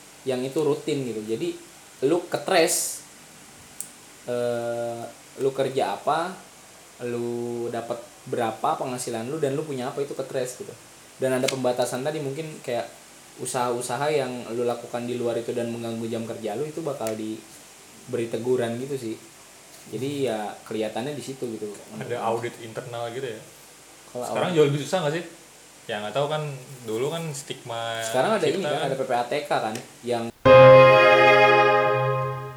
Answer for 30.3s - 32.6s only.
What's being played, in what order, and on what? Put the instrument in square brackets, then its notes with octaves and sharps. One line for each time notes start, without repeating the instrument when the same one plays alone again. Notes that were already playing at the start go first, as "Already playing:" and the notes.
[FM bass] C3 [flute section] F4 D#5 [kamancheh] G#4 [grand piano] C5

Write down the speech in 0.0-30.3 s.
yang itu rutin gitu jadi lu ketres eh lu kerja apa lu dapat berapa penghasilan lu dan lu punya apa itu ketres gitu dan ada pembatasan tadi mungkin kayak usaha-usaha yang lu lakukan di luar itu dan mengganggu jam kerja lu itu bakal diberi teguran gitu sih jadi ya kelihatannya di situ gitu Ada audit internal gitu ya? Kalau Sekarang jauh lebih susah gak sih? Ya nggak tahu kan dulu kan stigma sekarang ada ini kita kan ada PPATK kan yang